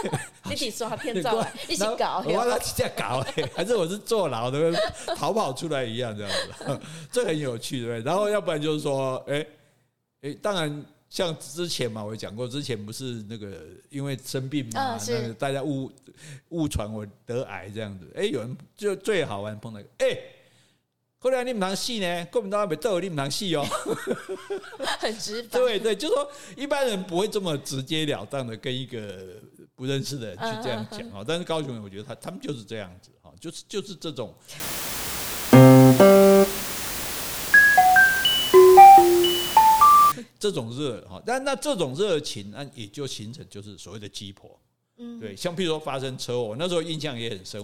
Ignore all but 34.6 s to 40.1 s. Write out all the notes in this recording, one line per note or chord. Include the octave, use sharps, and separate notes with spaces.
C3
G3
G#6
F#5
G6
F#7
F#4
G5
F4
F#7
A5
D6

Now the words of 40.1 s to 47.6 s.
这种热哈，但那这种热情，那也就形成就是所谓的鸡婆。嗯，对，像譬如说发生车祸，那时候印象也很深。